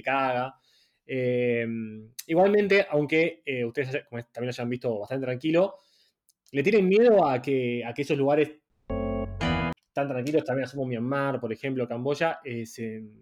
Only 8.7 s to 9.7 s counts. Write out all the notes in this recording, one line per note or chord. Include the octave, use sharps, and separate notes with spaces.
F#1 F#2 A3 C4 C#5
D#2 E3 B3 D5 F5 G#5 B5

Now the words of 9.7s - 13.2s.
tan tranquilos, también asumo Myanmar, por ejemplo, Camboya, eh, se,